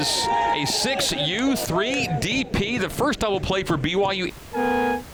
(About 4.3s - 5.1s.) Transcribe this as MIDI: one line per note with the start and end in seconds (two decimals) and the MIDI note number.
4.54 4.95 57
4.54 4.95 59
4.54 4.95 70
4.54 4.95 80